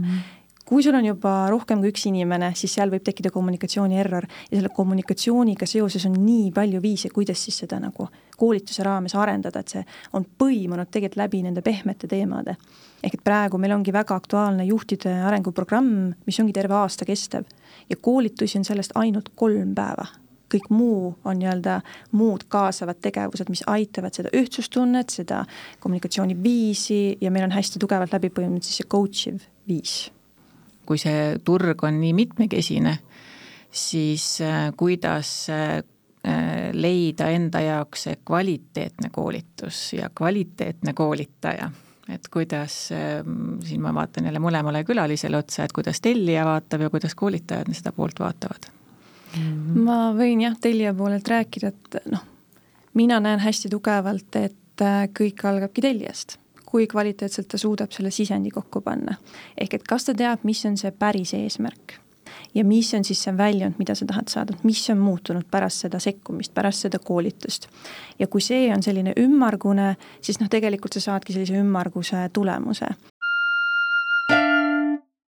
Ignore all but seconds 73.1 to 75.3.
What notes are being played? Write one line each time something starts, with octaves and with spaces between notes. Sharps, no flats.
F6
D4 E5 F5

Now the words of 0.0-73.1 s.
-hmm kui sul on juba rohkem kui üks inimene, siis seal võib tekkida kommunikatsiooni error ja selle kommunikatsiooniga seoses on nii palju viise, kuidas siis seda nagu koolituse raames arendada, et see on põimunud tegelikult läbi nende pehmete teemade. ehk et praegu meil ongi väga aktuaalne juhtide arenguprogramm, mis ongi terve aasta kestev. Ja koolitusi on sellest ainult kolm päeva. Kõik muu on nii-öelda muud kaasavad tegevused, mis aitavad seda ühtsustunnet, seda kommunikatsiooniviisi ja meil on hästi tugevalt läbi põimunud siis see coach iv viis kui see turg on nii mitmekesine, siis äh, kuidas äh, leida enda jaoks see kvaliteetne koolitus ja kvaliteetne koolitaja et kuidas, ähm, siin ma vaatan jälle mõlemale külalisele otsa, et kuidas tellija vaatab ja kuidas koolitajad seda poolt vaatavad mm? -hmm. ma võin jah, tellija poolelt rääkida, et noh, mina näen hästi tugevalt, et äh, kõik algabki tellijast kui kvaliteetselt ta suudab selle sisendi kokku panna. ehk et kas ta teab, mis on see päris eesmärk ja mis on siis see väljund, mida sa tahad saada, mis on muutunud pärast seda sekkumist, pärast seda koolitust. ja kui see on selline ümmargune, siis noh, tegelikult sa saadki sellise ümmarguse tulemuse.